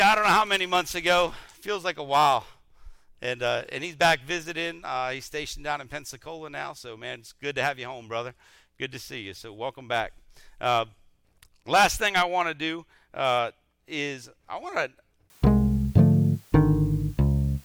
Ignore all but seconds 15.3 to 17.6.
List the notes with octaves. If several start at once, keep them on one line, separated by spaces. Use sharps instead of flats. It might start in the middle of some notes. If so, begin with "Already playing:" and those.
C2 G#3
G#2 D3 F3 A3
G#1 D3 D#3
C#2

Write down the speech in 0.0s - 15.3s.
I don't know how many months ago. Feels like a while and uh, and he's back visiting. Uh, he's stationed down in Pensacola now. So man, it's good to have you home, brother. Good to see you. So welcome back. Uh, last thing I want to do uh, is I want to.